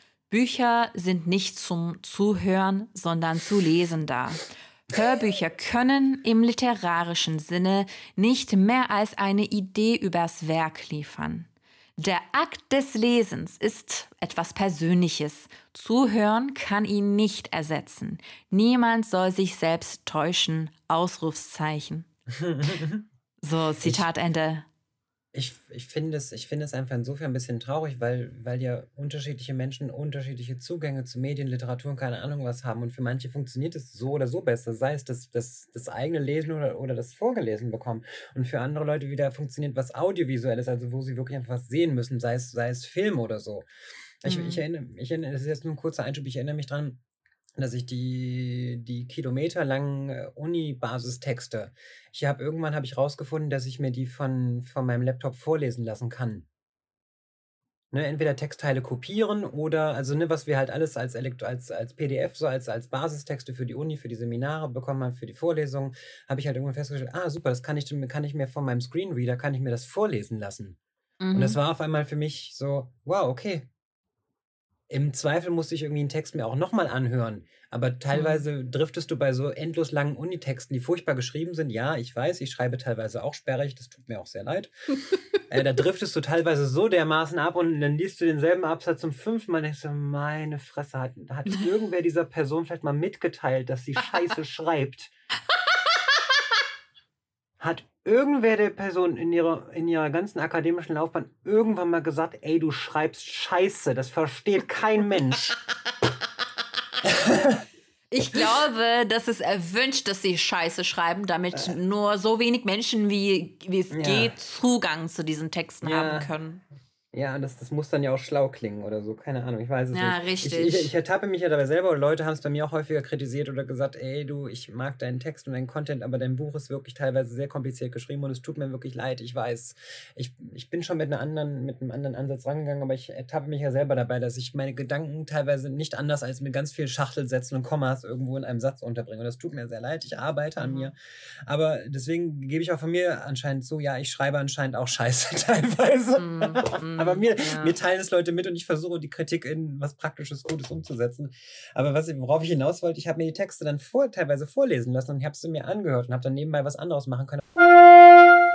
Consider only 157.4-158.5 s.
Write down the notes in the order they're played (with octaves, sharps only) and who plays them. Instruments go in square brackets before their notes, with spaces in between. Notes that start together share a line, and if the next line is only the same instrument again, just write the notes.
[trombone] F4 [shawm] F5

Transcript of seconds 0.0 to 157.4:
Bücher sind nicht zum Zuhören, sondern zu lesen da. Hörbücher können im literarischen Sinne nicht mehr als eine Idee übers Werk liefern. Der Akt des Lesens ist etwas Persönliches. Zuhören kann ihn nicht ersetzen. Niemand soll sich selbst täuschen. Ausrufszeichen. So, Zitat Ende. Ich, ich finde es, ich finde es einfach insofern ein bisschen traurig, weil, weil ja unterschiedliche Menschen unterschiedliche Zugänge zu Medien, Literatur und keine Ahnung was haben. Und für manche funktioniert es so oder so besser, sei es das, das, das eigene Lesen oder, oder das Vorgelesen bekommen. Und für andere Leute wieder funktioniert was Audiovisuelles, also wo sie wirklich einfach was sehen müssen, sei es, sei es Film oder so. Ich, Mhm. ich erinnere, ich erinnere, das ist jetzt nur ein kurzer Einschub, ich erinnere mich dran, dass ich die, die kilometerlangen äh, Uni-Basistexte, ich habe irgendwann habe ich rausgefunden, dass ich mir die von, von meinem Laptop vorlesen lassen kann. Ne, entweder Textteile kopieren oder, also ne, was wir halt alles als, Elekt als, als PDF, so als, als Basistexte für die Uni, für die Seminare bekommen haben, für die Vorlesungen, habe ich halt irgendwann festgestellt, ah super, das kann ich, kann ich mir von meinem Screenreader, kann ich mir das vorlesen lassen. Und das Mhm. war auf einmal für mich so, wow, okay. Im Zweifel musste ich irgendwie einen Text mir auch nochmal anhören. Aber teilweise driftest du bei so endlos langen Unitexten, die furchtbar geschrieben sind. Ja, ich weiß, ich schreibe teilweise auch sperrig, das tut mir auch sehr leid. äh, da driftest du teilweise so dermaßen ab und dann liest du denselben Absatz zum fünften Mal und denkst du, meine Fresse, hat, hat irgendwer dieser Person vielleicht mal mitgeteilt, dass sie Scheiße schreibt? Hat irgendwer der Person in ihrer, in ihrer ganzen akademischen Laufbahn irgendwann mal gesagt, ey, du schreibst Scheiße, das versteht kein Mensch. Ich glaube, das ist erwünscht, dass sie Scheiße schreiben, damit nur so wenig Menschen wie, wie es Äh. Ja. geht Zugang zu diesen Texten Ja. haben können. Ja, das, das muss dann ja auch schlau klingen oder so, keine Ahnung, ich weiß es Ja, nicht. richtig. Ich, ich, ich ertappe mich ja dabei selber und Leute haben es bei mir auch häufiger kritisiert oder gesagt, ey, du, ich mag deinen Text und deinen Content, aber dein Buch ist wirklich teilweise sehr kompliziert geschrieben und es tut mir wirklich leid, ich weiß. Ich, ich bin schon mit, einer anderen, mit einem anderen Ansatz rangegangen, aber ich ertappe mich ja selber dabei, dass ich meine Gedanken teilweise nicht anders als mit ganz viel Schachtelsätzen und Kommas irgendwo in einem Satz unterbringe. Und das tut mir sehr leid, ich arbeite an Mhm. mir. Aber deswegen gebe ich auch von mir anscheinend so, ja, ich schreibe anscheinend auch Scheiße teilweise. Mm, mm, Aber mir, ja. mir teilen es Leute mit und ich versuche die Kritik in was Praktisches, Gutes umzusetzen. Aber was, worauf ich hinaus wollte, ich habe mir die Texte dann vor, teilweise vorlesen lassen und ich habe sie mir angehört und habe dann nebenbei was anderes machen können.